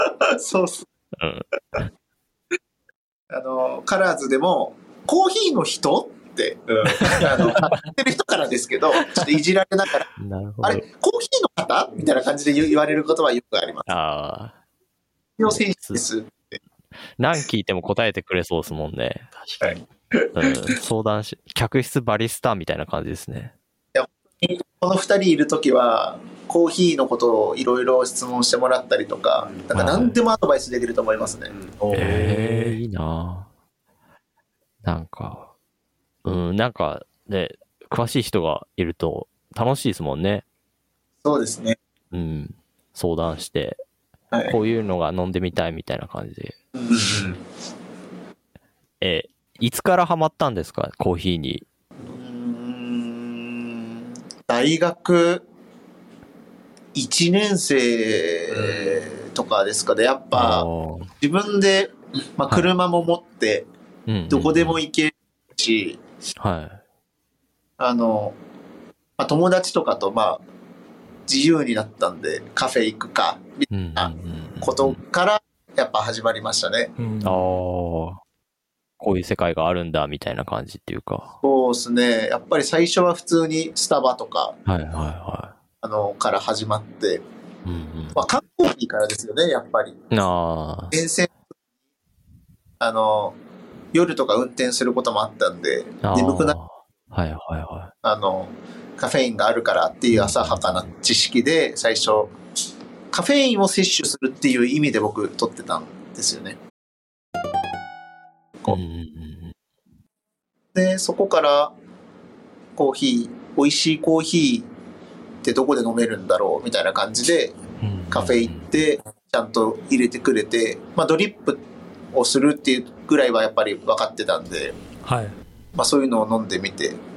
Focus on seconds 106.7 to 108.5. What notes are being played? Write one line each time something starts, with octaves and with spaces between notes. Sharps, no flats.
F5
D5
G5
G#5
F#5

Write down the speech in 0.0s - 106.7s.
そうっす。うん。あの、カラーズでも、コーヒーの人って、る。うん。あの、言ってる人からですけど、ちょっといじられながら、なるほどあれ、。コーヒーの方みたいな感じで言われることはよくあります。ああ。の選手です。何聞いても答えてくれそうですもんね。確かに。うん。相談し、客室バリスタみたいな感じですね。この二人いるときは、コーヒーのことをいろいろ質問してもらったりとか、なんか何でもアドバイスできると思いますね。えええいいななんか、うん、なんかね、詳しい人がいると楽しいですもんね。そうですね。うん。相談して、はい。こういうのが飲んでみたいみたいな感じで。え、いつからハマったんですか？コーヒーに。うーん大学 1年生 とかですかね。やっぱー自分で、まあ、車も持ってうんどこでも行けるし、はあの、まあ、友達とかとまあ自由になったんでカフェ行くか、みい。うん。あうんうんことからやっぱ始まりましたね。うんああ。こういう世界があるんだ、みたいな感じっていうか。そうですね。やっぱり最初は普通にスタバとか、はいはいはあの、から始まって、い。うんうん。まあ、観光機からですよね、やっぱり。あ沿線、あの、夜とか運転することもあったんで、あ。眠くなはいはいはあの、カフェインがあるからっていう浅はかな知識で、最初、カフェインを摂取するっていう意味で僕取ってたんですよね。